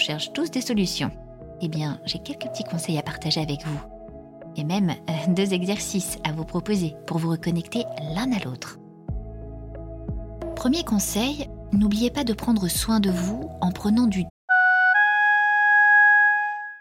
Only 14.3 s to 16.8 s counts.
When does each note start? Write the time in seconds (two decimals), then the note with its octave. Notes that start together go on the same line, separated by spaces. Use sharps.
14.50 F#5
14.94 G#5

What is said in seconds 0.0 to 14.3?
cherche tous des solutions. Eh bien, j'ai quelques petits conseils à partager avec vous. Et même euh, deux exercices à vous proposer pour vous reconnecter l'un à l'autre. Premier conseil, n'oubliez pas de prendre soin de vous en prenant du